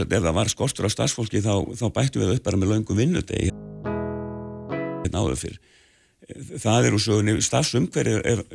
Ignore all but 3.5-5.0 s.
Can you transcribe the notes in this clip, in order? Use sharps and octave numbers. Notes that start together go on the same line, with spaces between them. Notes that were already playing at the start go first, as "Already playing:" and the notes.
Already playing: G#1 G#2 G#3
E2 B2 G#3 E4
C#3 F#3 B3 E4 B4